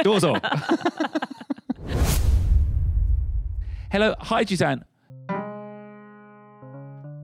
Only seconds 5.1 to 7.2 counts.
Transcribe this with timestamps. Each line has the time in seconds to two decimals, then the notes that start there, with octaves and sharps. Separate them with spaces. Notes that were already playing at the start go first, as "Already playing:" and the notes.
Already playing: C3
5.29 G3
5.34 G#3
6.62 C3
6.74 C#3
7.04 D3